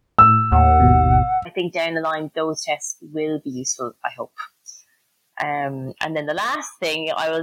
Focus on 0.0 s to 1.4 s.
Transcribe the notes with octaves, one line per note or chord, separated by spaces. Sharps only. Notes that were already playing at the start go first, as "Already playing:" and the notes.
A2 E6
D#2 F#5
G#1 B2